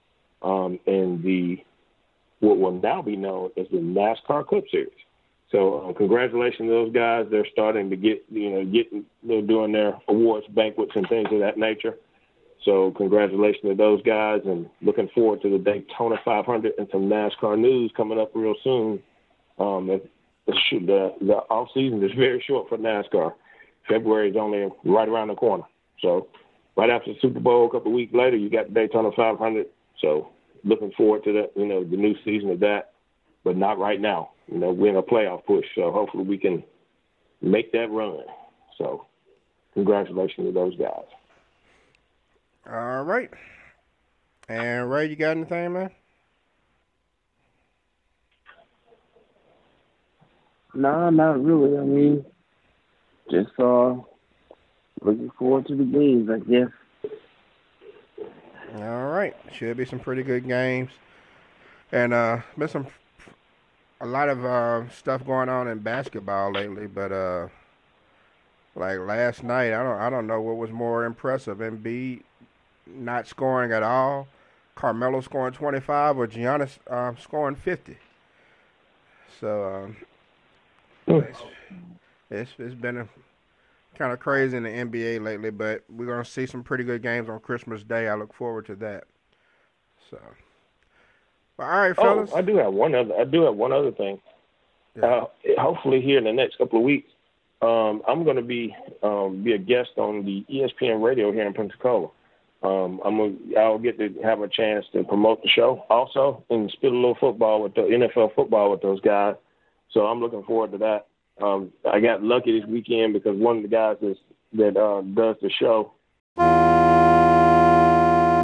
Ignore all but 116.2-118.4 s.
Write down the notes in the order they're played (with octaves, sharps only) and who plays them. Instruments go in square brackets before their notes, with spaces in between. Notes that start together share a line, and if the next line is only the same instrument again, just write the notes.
[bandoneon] E2 F4